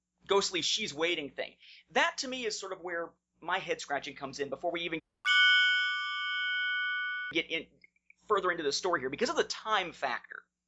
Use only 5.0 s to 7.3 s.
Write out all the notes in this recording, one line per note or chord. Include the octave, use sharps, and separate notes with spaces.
D6 F#6 C#7 F#7 G7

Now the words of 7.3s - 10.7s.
get in further into the story here because of the time factor.